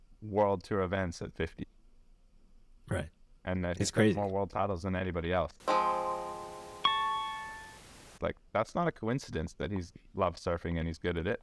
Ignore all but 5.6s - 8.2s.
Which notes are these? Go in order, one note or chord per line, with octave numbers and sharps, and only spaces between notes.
F3 G#3 C4
A5 C#6